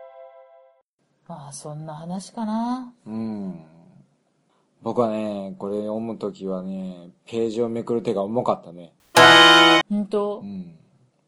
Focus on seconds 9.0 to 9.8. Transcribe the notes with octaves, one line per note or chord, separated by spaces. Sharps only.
E3 F4 D#5 F#5